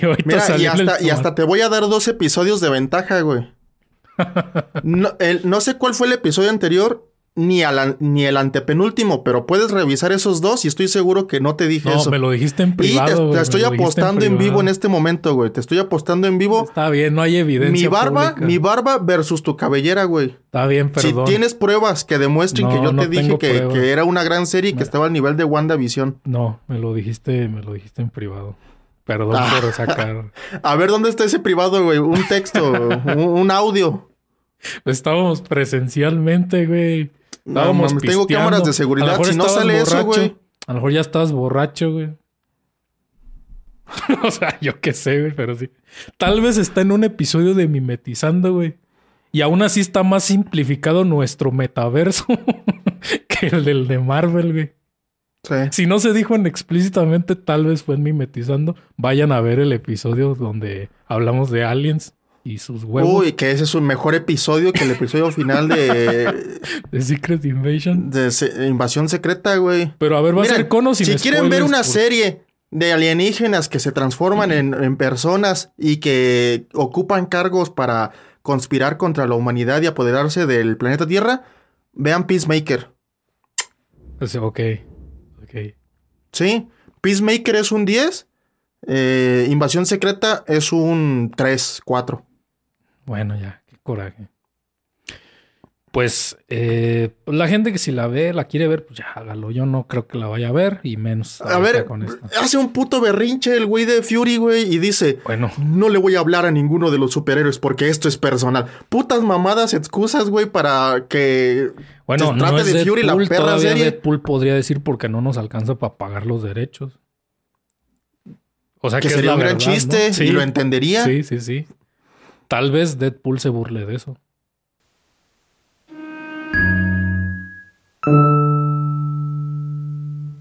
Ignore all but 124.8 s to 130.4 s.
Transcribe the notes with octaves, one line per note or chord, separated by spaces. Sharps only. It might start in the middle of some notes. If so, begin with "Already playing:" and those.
D#4
F#2 G#6
D3 E6